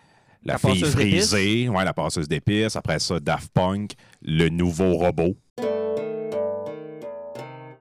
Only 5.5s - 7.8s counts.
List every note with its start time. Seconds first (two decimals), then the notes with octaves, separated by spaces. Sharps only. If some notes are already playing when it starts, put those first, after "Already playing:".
5.58 B3
5.62 G2 A3
5.97 D#3
6.32 G2
6.66 D#3
7.02 E2
7.35 C3 D#3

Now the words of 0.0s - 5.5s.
La fille frisée, ouais, la passeuse d'épices. Après ça, Daft Punk, le nouveau robot